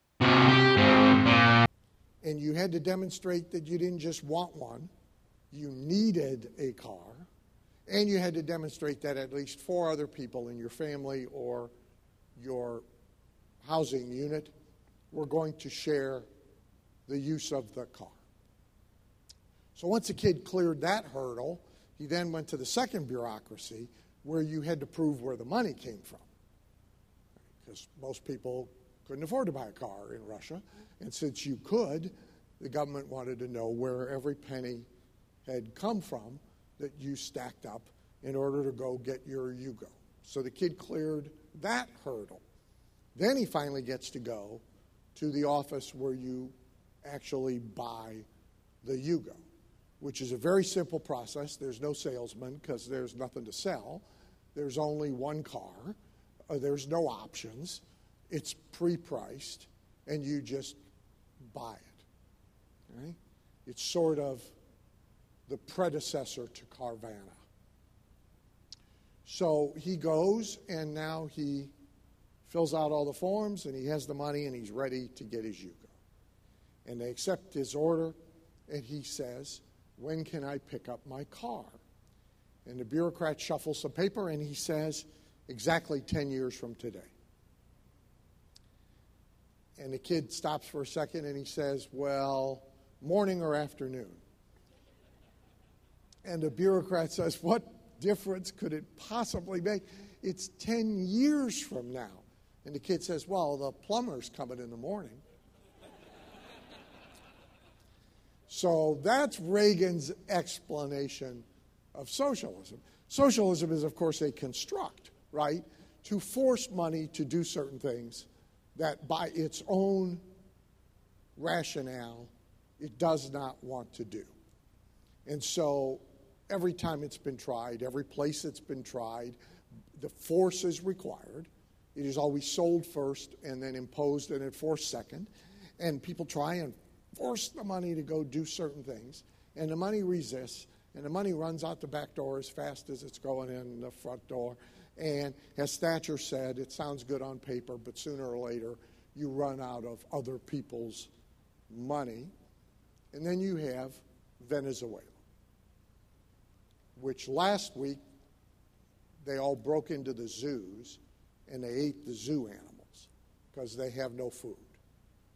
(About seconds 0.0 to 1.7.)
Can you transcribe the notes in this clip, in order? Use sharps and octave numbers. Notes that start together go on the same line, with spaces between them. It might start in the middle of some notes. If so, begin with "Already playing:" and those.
C3 F#4
G4
G#2 C4
A#2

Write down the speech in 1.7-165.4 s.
And you had to demonstrate that you didn't just want one, you needed a car. And you had to demonstrate that at least four other people in your family or your housing unit were going to share the use of the car. So once a kid cleared that hurdle, he then went to the second bureaucracy where you had to prove where the money came from. Because most people couldn't afford to buy a car in Russia. And since you could, the government wanted to know where every penny had come from that you stacked up in order to go get your Yugo. So the kid cleared that hurdle. Then he finally gets to go to the office where you actually buy the Yugo, which is a very simple process. There's no salesman because there's nothing to sell. There's only one car. Uh, there's no options. It's pre priced, and you just buy it. Right? It's sort of the predecessor to Carvana. So he goes, and now he fills out all the forms, and he has the money, and he's ready to get his Yugo and they accept his order, and he says, When can I pick up my car? And the bureaucrat shuffles some paper and he says, Exactly 10 years from today. And the kid stops for a second and he says, Well, morning or afternoon? And the bureaucrat says, What difference could it possibly make? It's 10 years from now. And the kid says, Well, the plumber's coming in the morning. So that's Reagan's explanation of socialism. Socialism is, of course, a construct, right? To force money to do certain things that by its own rationale it does not want to do. And so every time it's been tried, every place it's been tried, the force is required. It is always sold first and then imposed and enforced second. And people try and force the money to go do certain things, and the money resists, and the money runs out the back door as fast as it's going in the front door. And as Thatcher said, it sounds good on paper, but sooner or later you run out of other people's money. And then you have Venezuela, which last week they all broke into the zoos and they ate the zoo animals because they have no food.